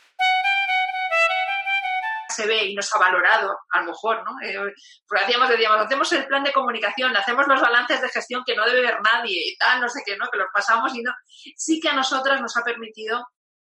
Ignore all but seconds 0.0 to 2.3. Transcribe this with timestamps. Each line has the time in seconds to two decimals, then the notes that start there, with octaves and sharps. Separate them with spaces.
0.19 F#5
0.43 G5
0.67 F#5
0.87 G5
0.92 F#5
1.10 E5
1.29 F#5
1.47 G5
1.65 G5
1.83 F#5
2.02 A5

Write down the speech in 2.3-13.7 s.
se ve y no se ha valorado, a lo mejor, ¿no? Eh, porque hacíamos, decíamos, hacemos el plan de comunicación, hacemos los balances de gestión que no debe ver nadie y tal, no sé qué, ¿no? Que los pasamos y no. Sí que a nosotras nos ha permitido